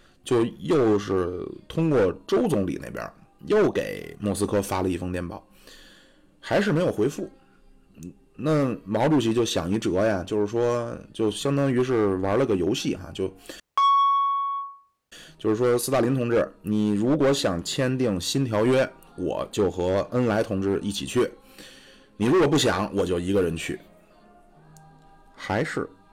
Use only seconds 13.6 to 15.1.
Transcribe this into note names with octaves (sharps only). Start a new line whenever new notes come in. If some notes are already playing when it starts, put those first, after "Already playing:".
C#6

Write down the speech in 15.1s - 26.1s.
就是说，斯大林同志，你如果想签订新条约，我就和恩来同志一起去；你如果不想，我就一个人去。还是